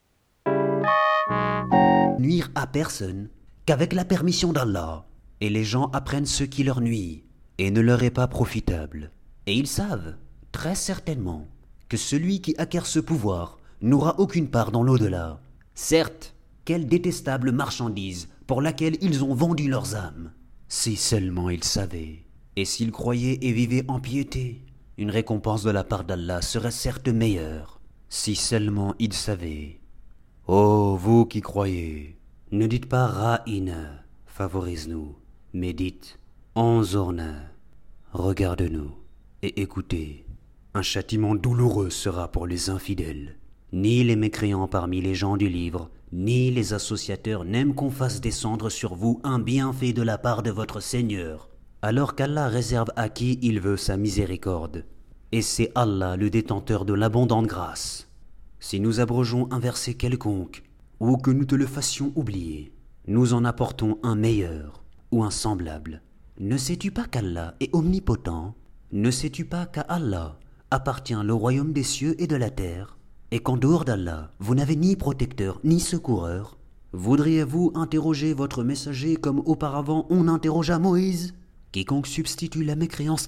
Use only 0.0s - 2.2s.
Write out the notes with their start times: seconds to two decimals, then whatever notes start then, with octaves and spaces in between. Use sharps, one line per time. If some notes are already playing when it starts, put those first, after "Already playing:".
0.46 C#3 G3 E4
0.84 D#5 G#5 C#6 A6
1.29 B1 G#3
1.71 F#1 C#5 F#5 G5 A#5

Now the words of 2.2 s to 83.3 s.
nuire à personne qu'avec la permission d'Allah et les gens apprennent ce qui leur nuit et ne leur est pas profitable. Et ils savent, très certainement, que celui qui acquiert ce pouvoir n'aura aucune part dans l'au-delà. Certes, quelle détestable marchandise pour laquelle ils ont vendu leurs âmes. Si seulement ils savaient, et s'ils croyaient et vivaient en piété, une récompense de la part d'Allah serait certes meilleure. Si seulement ils savaient. Ô vous qui croyez, ne dites pas Ra'ina, favorise-nous médite, enzorne, regarde-nous et écoutez. Un châtiment douloureux sera pour les infidèles. Ni les mécréants parmi les gens du livre, ni les associateurs n'aiment qu'on fasse descendre sur vous un bienfait de la part de votre Seigneur, alors qu'Allah réserve à qui il veut sa miséricorde. Et c'est Allah le détenteur de l'abondante grâce. Si nous abrogeons un verset quelconque, ou que nous te le fassions oublier, nous en apportons un meilleur ou un semblable. Ne sais-tu pas qu'Allah est omnipotent? Ne sais-tu pas qu'à Allah appartient le royaume des cieux et de la terre? Et qu'en dehors d'Allah, vous n'avez ni protecteur ni secoureur Voudriez-vous interroger votre messager comme auparavant on interrogea Moïse? Quiconque substitue la mécréance